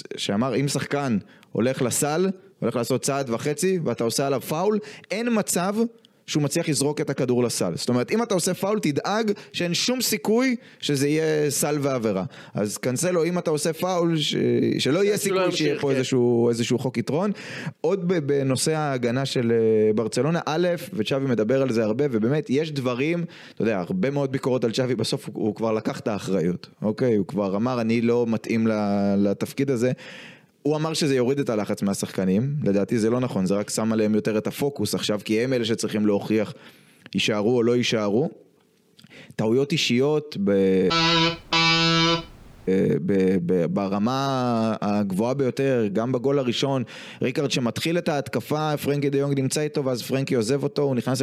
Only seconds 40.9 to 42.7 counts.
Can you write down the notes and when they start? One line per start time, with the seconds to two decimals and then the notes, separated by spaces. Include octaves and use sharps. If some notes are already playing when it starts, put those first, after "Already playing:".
Already playing: E3
41.53 E3